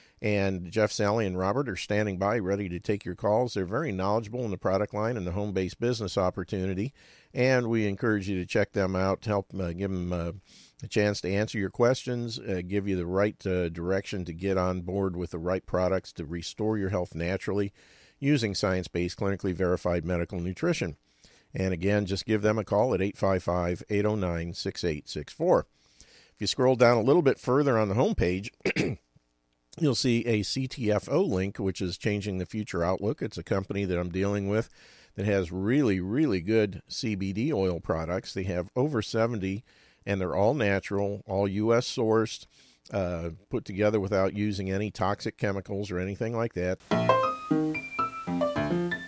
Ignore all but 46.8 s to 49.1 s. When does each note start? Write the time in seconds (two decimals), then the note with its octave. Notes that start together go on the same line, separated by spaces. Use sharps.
46.91 A#1
47.09 C5
47.23 D#6
47.51 D#3
47.74 D7
47.99 E6
48.27 F2
48.41 D5
48.56 D2
48.70 F3
48.91 A6